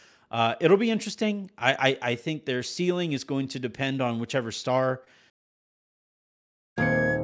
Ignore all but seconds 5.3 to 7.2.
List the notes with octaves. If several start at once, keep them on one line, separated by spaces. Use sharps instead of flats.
D#1 A#3 C4 G#6 C#7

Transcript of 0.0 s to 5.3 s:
uh, it'll be interesting. I, I, I think their ceiling is going to depend on whichever star